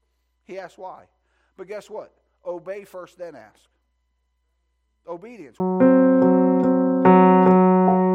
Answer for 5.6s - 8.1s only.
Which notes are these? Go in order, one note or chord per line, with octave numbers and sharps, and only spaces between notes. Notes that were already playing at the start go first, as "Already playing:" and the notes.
Already playing: F#3
C4
F#3
C4
F#3
F#3
F#4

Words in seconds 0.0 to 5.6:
He asked why. But guess what? Obey first, then ask. Obedience.